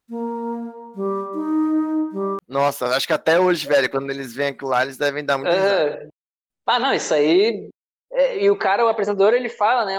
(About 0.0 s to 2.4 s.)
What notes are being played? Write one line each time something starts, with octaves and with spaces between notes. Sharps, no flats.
A#3
G3
D#4
G3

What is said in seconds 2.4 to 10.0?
Nossa, acho que até hoje, velho, quando eles veem aquilo lá, eles devem dar muito uh, Ah, não, isso aí. É, e o cara, o apresentador, ele fala, né?